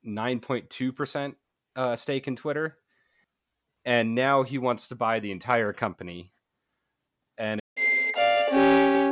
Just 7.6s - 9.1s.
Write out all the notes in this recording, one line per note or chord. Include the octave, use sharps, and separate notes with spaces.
C7
D5 F5
C#4 G4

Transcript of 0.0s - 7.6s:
9.2% uh, stake in Twitter, and now he wants to buy the entire company. And